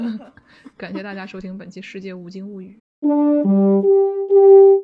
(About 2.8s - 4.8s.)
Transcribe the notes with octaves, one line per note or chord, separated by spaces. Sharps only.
D4
G3
G4
G4